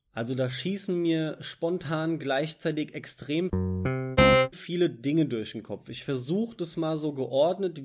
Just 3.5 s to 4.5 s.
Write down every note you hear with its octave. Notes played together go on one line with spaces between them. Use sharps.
F#2
C3
C#2 C4
C3